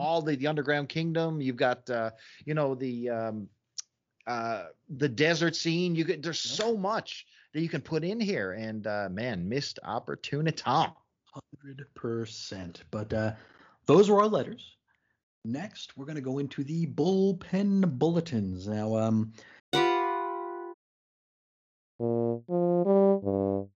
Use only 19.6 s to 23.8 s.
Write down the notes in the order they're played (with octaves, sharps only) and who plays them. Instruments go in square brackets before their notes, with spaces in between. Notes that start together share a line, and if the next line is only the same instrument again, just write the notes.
[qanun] F4 G4 B4 F#5
[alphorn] A#2
F3
G3
G2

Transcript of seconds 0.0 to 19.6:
all the, the Underground Kingdom. You've got uh, you know the um, uh, the desert scene. You get there's so much that you can put in here, and uh, man, missed opportunity. Hundred percent. But uh, those were our letters. Next, we're going to go into the bullpen bulletins. Now, um,